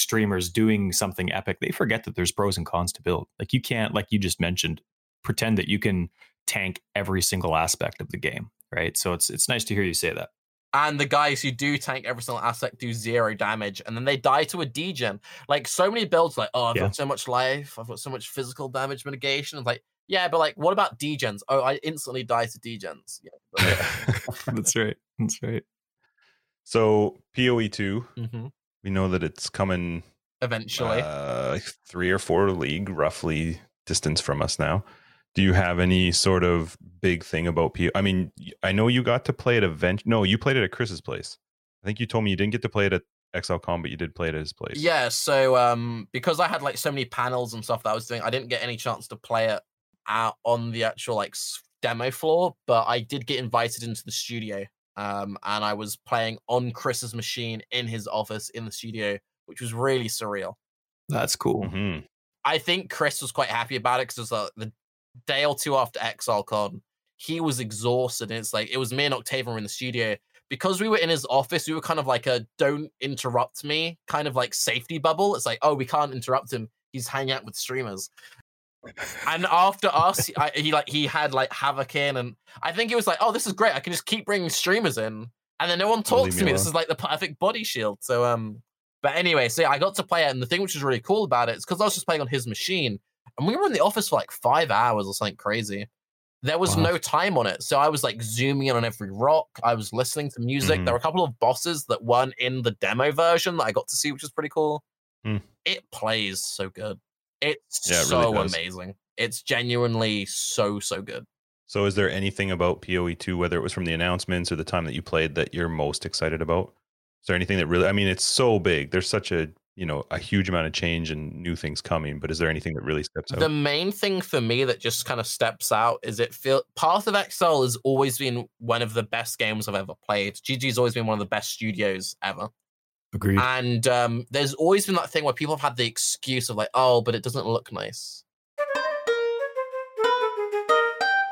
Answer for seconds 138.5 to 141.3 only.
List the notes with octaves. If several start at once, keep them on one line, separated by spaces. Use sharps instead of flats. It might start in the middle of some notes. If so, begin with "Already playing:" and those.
D5
C#5
C5 D5
D#5
D5
A#4
C#5
C5
C5
A4
A#4 B4
A4
G#4
G#4
A#4 D#5
G5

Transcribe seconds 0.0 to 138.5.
streamers doing something epic, they forget that there's pros and cons to build. Like you can't, like you just mentioned, pretend that you can tank every single aspect of the game. Right. So it's it's nice to hear you say that. and the guys who do tank every single aspect do zero damage and then they die to a degen like so many builds like oh i've Yeah. got so much life i've got so much physical damage mitigation it's like yeah but like what about degens oh i instantly die to degens yeah but- That's right. That's right. So PoE two, Mhm. we know that it's coming eventually uh, three or four league roughly distance from us now. Do you have any sort of big thing about PoE? I mean, I know you got to play it event. No, you played it at Chris's place. I think you told me you didn't get to play it at ExileCon, but you did play it at his place. yeah so um because i had like so many panels and stuff that i was doing i didn't get any chance to play it out on the actual like demo floor but i did get invited into the studio um and i was playing on chris's machine in his office in the studio which was really surreal That's cool. Mhm. I think Chris was quite happy about it because uh, the day or two after ExileCon, he was exhausted. And it's like, it was me and Octavian were in the studio. Because we were in his office, we were kind of like a don't interrupt me kind of like safety bubble. It's like, oh, we can't interrupt him. He's hanging out with streamers. And after us, he- I, he like he had like Havoc in, and I think he was like, "Oh, this is great! I can just keep bringing streamers in." And then no one talks me to me. This is like the perfect body shield. So um, but anyway, so yeah, I got to play it, and the thing which was really cool about it is because I was just playing on his machine, and we were in the office for like five hours or something crazy. there was Wow. no time on it. So I was like zooming in on every rock. I was listening to music. Mhm. There were a couple of bosses that weren't in the demo version that I got to see, which was pretty cool. Hmm. It plays so good. It's Yeah, it so really amazing. It's genuinely so, so good. So, is there anything about PoE two, whether it was from the announcements or the time that you played, that you're most excited about? Is there anything that really? I mean, it's so big. There's such a you know a huge amount of change and new things coming. But is there anything that really steps out? The main thing for me that just kind of steps out is it feel Path of Exile has always been one of the best games I've ever played. GG's always been one of the best studios ever. Agreed. And um, there's always been that thing where people have had the excuse of like, oh, but it doesn't look nice.